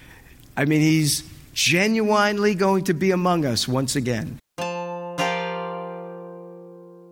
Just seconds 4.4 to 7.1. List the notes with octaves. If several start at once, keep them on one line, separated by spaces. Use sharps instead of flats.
F3 A5
F3 F4 G4 A#4 D5 F5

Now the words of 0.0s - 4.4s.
I mean, he's genuinely going to be among us once again.